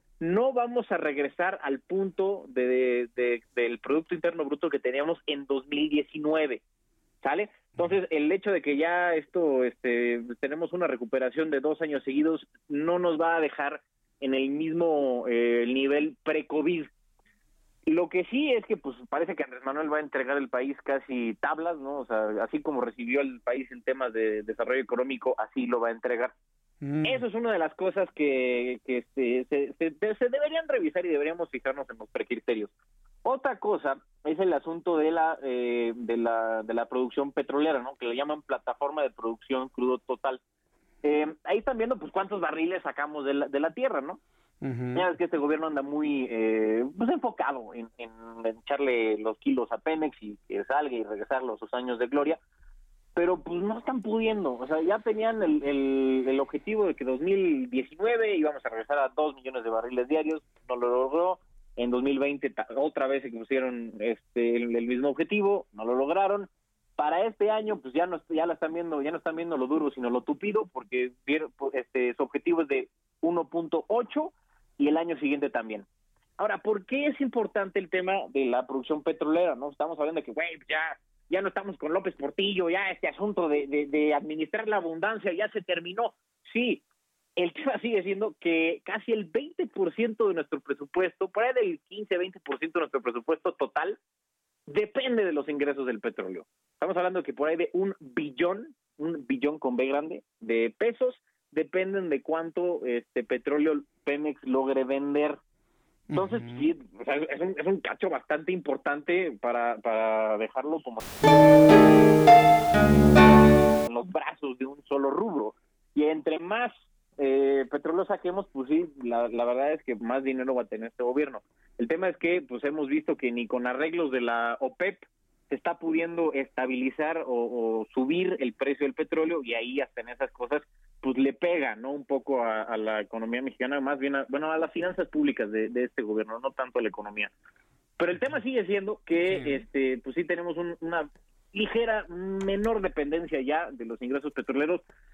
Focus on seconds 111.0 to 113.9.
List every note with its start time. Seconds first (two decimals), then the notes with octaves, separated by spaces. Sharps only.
111.23 D#3 A4 D5
111.69 A3 G4 G#4
112.27 A4 F5
112.74 D2 G#3
113.15 A3 F#4 D5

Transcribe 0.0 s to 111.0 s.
no vamos a regresar al punto de, de- del Producto Interno Bruto que teníamos en 2019. ¿Sale? Entonces, el hecho de que ya esto, este, tenemos una recuperación de dos años seguidos, no nos va a dejar en el mismo eh, nivel pre-COVID. Lo que sí es que pues parece que Andrés Manuel va a entregar el país casi tablas, ¿no? O sea, así como recibió el país en temas de desarrollo económico, así lo va a entregar. Eso es una de las cosas que, que este, se, se- se deberían revisar y deberíamos fijarnos en los precriterios. Otra cosa es el asunto de la, eh, de la de la producción petrolera, ¿no? Que le llaman plataforma de producción crudo total. Eh, ahí están viendo pues cuántos barriles sacamos de la, de la tierra, ¿no? Ya ves que este gobierno anda muy eh, pues enfocado en, echarle los kilos a Pemex y que salga y regresarlo a sus años de gloria, pero pues no están pudiendo. O sea, ya tenían el, el, el objetivo de que 2019 íbamos a regresar a 2 millones de barriles diarios, no lo logró. En 2020 ta- otra vez se pusieron este, el, mismo objetivo, no lo lograron. Para este año, pues ya no ya la están viendo, ya no están viendo lo duro, sino lo tupido, porque pues, este, su objetivo es de 1.8 y el año siguiente también. Ahora, ¿por qué es importante el tema de la producción petrolera? No estamos hablando de que, güey, ya, ya no estamos con López Portillo, ya este asunto de, de, de administrar la abundancia ya se terminó. Sí, el tema sigue siendo que casi el 20% de nuestro presupuesto, por ahí del 15-20% de nuestro presupuesto total, depende de los ingresos del petróleo. Estamos hablando que por ahí de un billón, un billón con B grande, de pesos, dependen de cuánto este petróleo Pemex logre vender. Entonces, sí, o sea, es, un, es un cacho bastante importante para, para dejarlo como